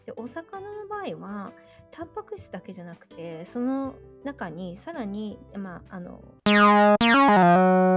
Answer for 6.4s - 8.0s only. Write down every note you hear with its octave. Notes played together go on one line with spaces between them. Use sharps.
G#3
A#3
C#4
G#3
F#3
F3
F#3